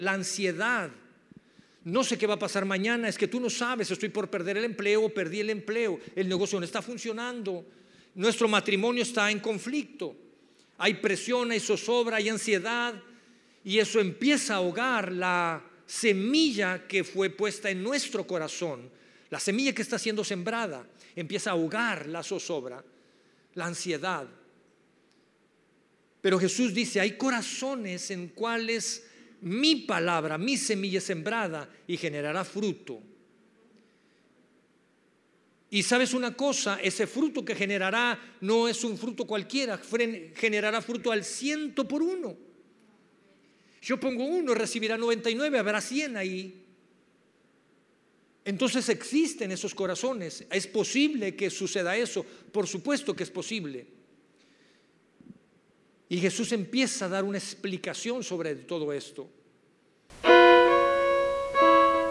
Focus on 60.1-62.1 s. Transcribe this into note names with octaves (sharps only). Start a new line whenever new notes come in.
F4 B4
C#5
E4 C#5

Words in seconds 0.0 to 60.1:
La ansiedad, no sé qué va a pasar mañana, es que tú no sabes, estoy por perder el empleo, perdí el empleo, el negocio no está funcionando, nuestro matrimonio está en conflicto, hay presión, hay zozobra, hay ansiedad, y eso empieza a ahogar la semilla que fue puesta en nuestro corazón, la semilla que está siendo sembrada, empieza a ahogar la zozobra, la ansiedad. Pero Jesús dice, hay corazones en cuales mi palabra, mi semilla sembrada y generará fruto. Y sabes una cosa, ese fruto que generará no es un fruto cualquiera, generará fruto al ciento por uno. Yo pongo uno, recibirá 99, habrá 100 ahí. Entonces existen esos corazones. Es posible que suceda eso, por supuesto que es posible. Y Jesús empieza a dar una explicación sobre todo esto.